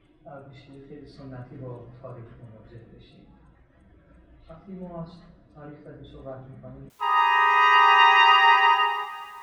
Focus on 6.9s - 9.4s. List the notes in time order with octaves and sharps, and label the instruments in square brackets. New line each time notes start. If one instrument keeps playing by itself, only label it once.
[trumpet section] G4 G#4 A#5 B5 D#6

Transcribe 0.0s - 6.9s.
بشه خیلی سنتی با تاریخ مواجه بشیم. وقتی ما از تاریخ در صحبت می‌کنیم